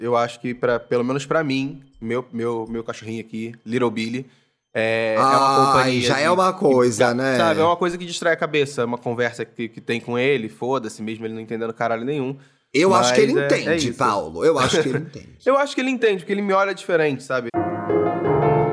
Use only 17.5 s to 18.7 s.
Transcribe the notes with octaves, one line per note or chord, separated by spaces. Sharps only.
A1 G#2 F3 F4
A1 G#2 F3 G#4
F4
E1 D2 D3 G#3 G#4
F4 A4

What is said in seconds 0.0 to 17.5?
Eu acho que, pra, pelo menos pra mim, meu, meu, meu cachorrinho aqui, Little Billy, é, é uma Ai, companhia. já de- é uma coisa, que- né? Sabe, é uma coisa que distrai a cabeça. É uma conversa que, que tem com ele, foda-se, mesmo ele não entendendo caralho nenhum. Eu acho que ele Mas é- entende, é. Paulo. Eu acho que ele entende. Eu acho que ele entende, porque ele me olha diferente, sabe?